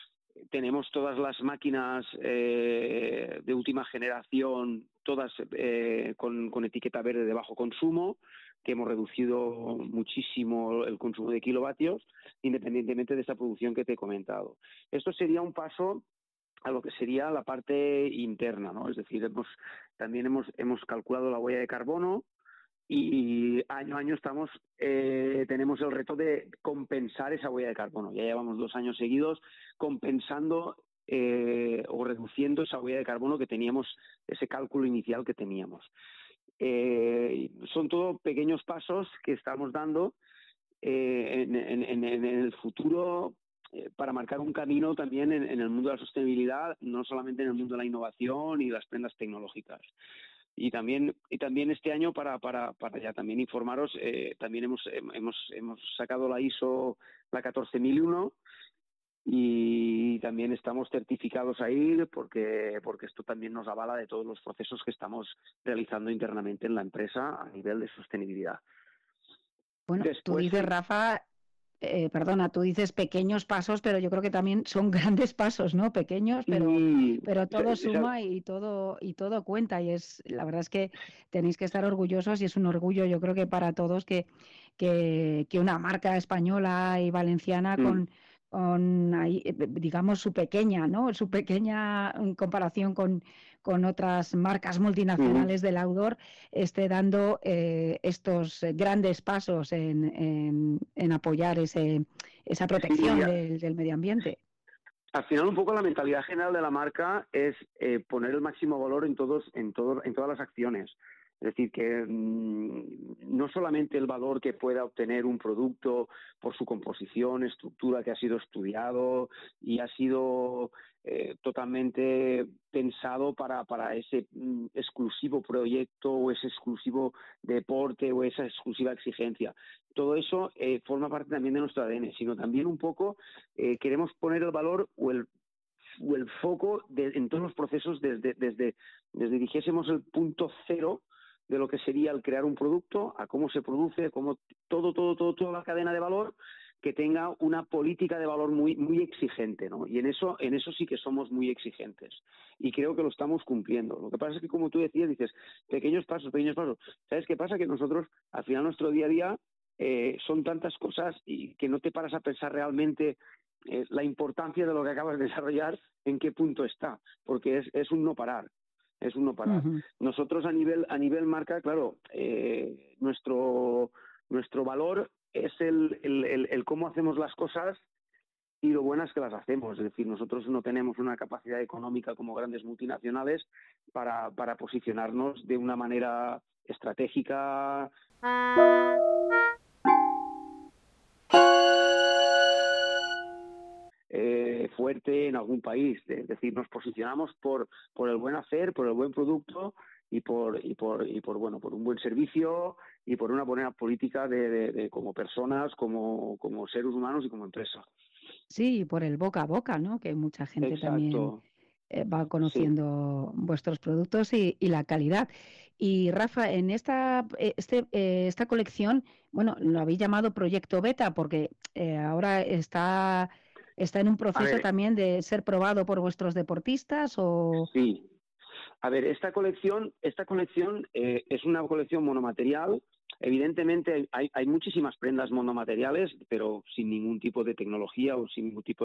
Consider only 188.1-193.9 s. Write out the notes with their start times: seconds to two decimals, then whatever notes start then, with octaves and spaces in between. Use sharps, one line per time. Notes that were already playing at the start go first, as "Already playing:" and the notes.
188.24 B3
188.56 F4 D#5 E5
189.31 A#4
189.85 C#4 D#4 F#4 G#5
191.34 F4 C#5 F5 G#5 C#6 F#6 F7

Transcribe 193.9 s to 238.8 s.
eh, fuerte en algún país. Es decir, nos posicionamos por, por el buen hacer, por el buen producto y por y por y por bueno por un buen servicio y por una buena política de, como personas como como seres humanos y como empresa. Sí por el boca a boca no que mucha gente también eh, va conociendo vuestros productos y, la calidad. Y Rafa en esta este eh, esta colección bueno lo habéis llamado proyecto beta porque eh, ahora está está en un proceso también de ser probado por vuestros deportistas o sí a ver, esta colección, esta colección eh, es una colección monomaterial. Evidentemente hay, muchísimas prendas monomateriales, pero sin ningún tipo de tecnología o sin ningún tipo